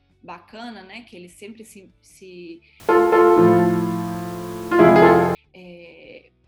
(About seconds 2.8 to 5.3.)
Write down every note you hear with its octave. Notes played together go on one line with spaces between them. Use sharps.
F4 A4
F4 A4
A2 F3
F4
F2 C3 F3 E4 G#4
G#4
F4 A4